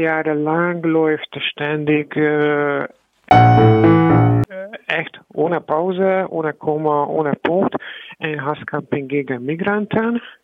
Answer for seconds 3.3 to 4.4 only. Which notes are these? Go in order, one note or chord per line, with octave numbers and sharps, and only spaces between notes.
A#1 F#5
A2
E3
A#1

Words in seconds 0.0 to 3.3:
Jahre lang läuft ständig äh,